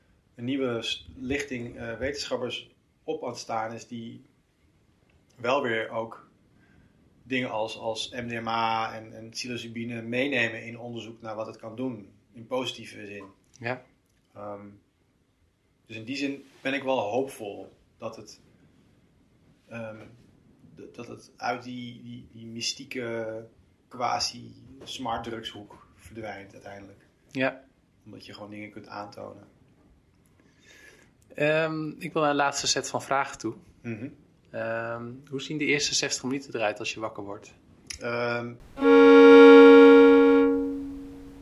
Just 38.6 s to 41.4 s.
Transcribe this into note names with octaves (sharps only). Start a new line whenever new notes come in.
C#4 A#4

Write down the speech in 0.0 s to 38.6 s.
een nieuwe lichting eh, wetenschappers op aan het staan is die wel weer ook dingen als, als MDMA en, en psilocybine meenemen in onderzoek naar wat het kan doen. In positieve zin. Ja, Ehm, dus in die zin ben ik wel hoopvol dat het, ehm, dat het uit die, die, die mystieke quasi-smart drugshoek verdwijnt uiteindelijk. ja. Omdat je gewoon dingen kunt aantonen. Ehm, ik wil naar de laatste set van vragen toe. Mhm. Ehm, hoe zien de eerste 60 minuten eruit als je wakker wordt?